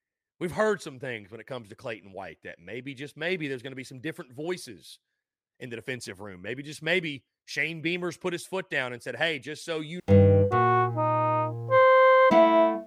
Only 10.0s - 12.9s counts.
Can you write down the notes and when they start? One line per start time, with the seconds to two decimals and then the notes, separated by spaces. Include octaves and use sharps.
10.08 G2 D#3
10.52 A#2 F#4
10.97 D#4
11.71 C5
12.31 A3 E4 F5 F#5